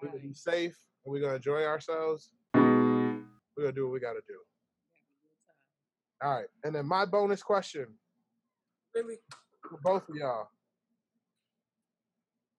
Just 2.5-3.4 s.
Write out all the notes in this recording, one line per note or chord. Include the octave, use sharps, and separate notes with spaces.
B2 G#3 B3 D#4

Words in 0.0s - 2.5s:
we're gonna be safe, and we're gonna enjoy ourselves.